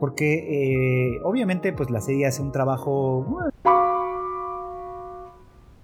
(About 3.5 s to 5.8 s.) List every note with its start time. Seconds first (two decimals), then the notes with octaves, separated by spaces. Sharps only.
3.65 F#4 F5 B5 C#6 D6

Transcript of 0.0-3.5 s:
Porque eh, obviamente pues la serie hace un trabajo,